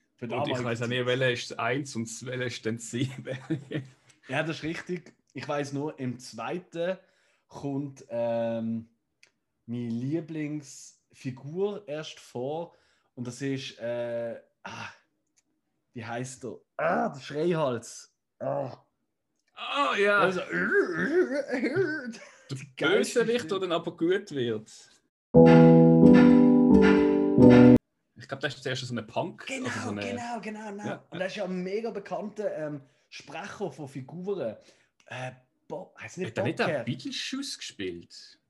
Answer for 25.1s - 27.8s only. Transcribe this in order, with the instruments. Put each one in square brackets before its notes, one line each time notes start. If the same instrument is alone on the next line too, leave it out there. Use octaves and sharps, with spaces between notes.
[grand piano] E3 B3 G4 B4
G3 B3 D4
G3 D4 A4
B2 B3 D4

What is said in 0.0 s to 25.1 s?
für Und ich weiß auch nicht, welcher ist 1 und welcher ist dann 7. ja, das ist richtig. Ich weiß nur, im zweiten kommt ähm, meine Lieblingsfigur erst vor. Und das ist, äh, ah, wie heißt er? Ah, der Schreihals. Ah. Ah, ja. Also, der Bösewicht, der dann aber gut wird.